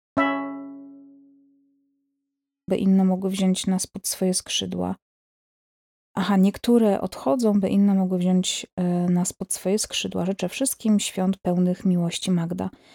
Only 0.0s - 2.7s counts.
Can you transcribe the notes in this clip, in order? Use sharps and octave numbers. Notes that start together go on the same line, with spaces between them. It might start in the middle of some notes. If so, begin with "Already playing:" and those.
C#4 E5 B5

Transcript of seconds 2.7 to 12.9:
by inne mogły wziąć nas pod swoje skrzydła. Aha, niektóre odchodzą, by inne mogły wziąć e, nas pod swoje skrzydła. Życzę wszystkim świąt pełnych miłości Magda.